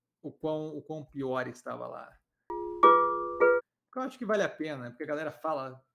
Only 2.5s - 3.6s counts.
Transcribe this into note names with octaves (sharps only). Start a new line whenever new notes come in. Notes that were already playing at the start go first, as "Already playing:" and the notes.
Already playing: F4 G#4
F4 G#4 B4 D6
F4 G#4 B4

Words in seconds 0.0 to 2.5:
O quão, o quão pior estava lá.